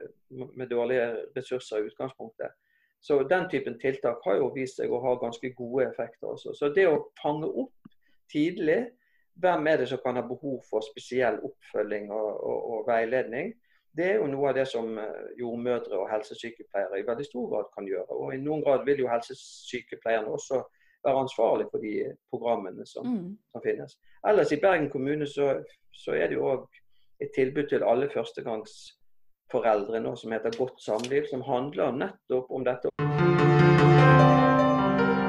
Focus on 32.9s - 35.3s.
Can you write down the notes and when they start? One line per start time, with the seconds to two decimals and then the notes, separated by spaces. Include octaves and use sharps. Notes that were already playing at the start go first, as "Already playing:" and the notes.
32.99 D3
33.18 F3
33.39 D3
33.59 F3
33.78 D3
33.98 C4
34.19 D5
34.38 C4
34.59 D5
34.78 G3
34.98 A#4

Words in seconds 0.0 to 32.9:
med dårlige ressurser i utgangspunktet. Så Den typen tiltak har jo vist seg å ha ganske gode effekter også. Så det å fange opp tidlig hvem er det som kan ha behov for spesiell oppfølging og, og, og veiledning, det er jo noe av det som eh, jordmødre og helsesykepleiere i veldig stor grad kan gjøre. Og i noen grad vil jo helsesykepleierne også være ansvarlig for de programmene som, mm. som finnes. Ellers i Bergen kommune så, så er det jo òg et tilbud til alle førstegangsforeldre nå som heter Godt samliv, som handler nettopp om dette